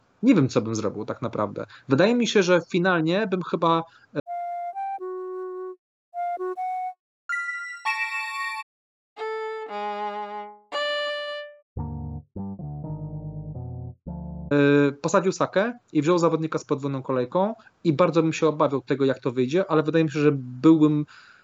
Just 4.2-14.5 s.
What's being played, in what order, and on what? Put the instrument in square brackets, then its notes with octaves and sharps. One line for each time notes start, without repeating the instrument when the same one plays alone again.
[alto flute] F5
G5
F#4
F5
F#4
F#5
[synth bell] F6 B6
A5 C#6 A#6 D7 E7
[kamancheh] A4
G#3
D5
[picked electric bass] D#2 G#2 D3 A#3
G2 G3
D2 D3 F3
G#1 B2 D3 D#3
F2 B2
D2 F3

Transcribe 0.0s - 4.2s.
nie wiem, co bym zrobił tak naprawdę. Wydaje mi się, że finalnie bym chyba